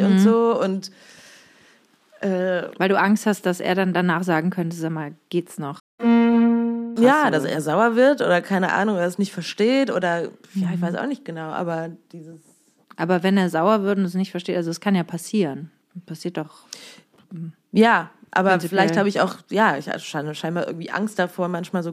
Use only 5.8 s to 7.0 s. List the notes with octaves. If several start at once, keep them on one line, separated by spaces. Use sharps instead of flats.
A#3